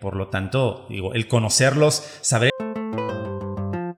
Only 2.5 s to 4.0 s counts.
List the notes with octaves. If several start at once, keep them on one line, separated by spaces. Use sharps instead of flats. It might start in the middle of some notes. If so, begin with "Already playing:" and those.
Already playing: C5
A3
A3
A2
B4
G2 C5
G2
G2
G2
F3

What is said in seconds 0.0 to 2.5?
Por lo tanto, digo, el conocerlos, saber